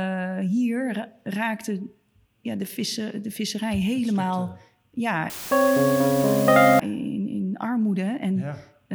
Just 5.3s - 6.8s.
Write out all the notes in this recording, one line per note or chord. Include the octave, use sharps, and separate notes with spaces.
C4 C#5
C#3
C#3
G#3
C4 D#5
F5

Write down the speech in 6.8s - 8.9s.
in, in armoede. En ja.